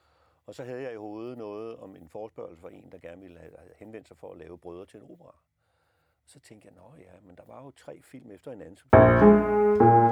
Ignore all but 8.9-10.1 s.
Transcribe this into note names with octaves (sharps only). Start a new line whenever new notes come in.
A#1
G#3
A#2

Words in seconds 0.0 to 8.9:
Og så havde jeg i hovedet noget om en forespørgsel fra en, der gerne ville have have henvendt sig for at lave brødre til en opera. Og så tænkte jeg, nå ja, men der var jo tre film efter hinanden, som